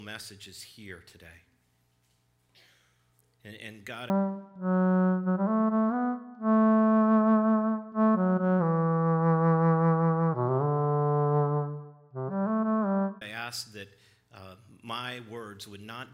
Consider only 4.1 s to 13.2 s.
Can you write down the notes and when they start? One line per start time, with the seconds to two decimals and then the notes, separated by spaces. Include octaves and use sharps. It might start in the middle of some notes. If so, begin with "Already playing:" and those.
Already playing: G3
4.58 F#3
5.26 F#3
5.37 G3
5.47 A3
5.70 A3
5.92 B3
6.37 A3
7.94 A3
8.17 F#3
8.39 F#3
8.61 E3
10.34 B2
10.48 C3
10.62 D3
12.13 C3
12.30 G3
12.47 A3
12.64 A3
12.85 G3